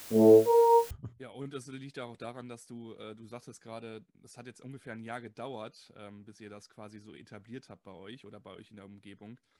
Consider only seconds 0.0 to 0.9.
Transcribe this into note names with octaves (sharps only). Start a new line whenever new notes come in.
A2
A#4